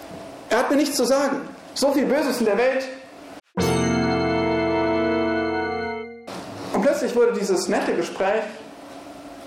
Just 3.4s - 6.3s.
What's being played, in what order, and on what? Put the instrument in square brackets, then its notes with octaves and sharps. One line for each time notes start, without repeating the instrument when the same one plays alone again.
[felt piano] F2 C3 [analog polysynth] A#3 F#5 C7 [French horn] E4 [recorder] A4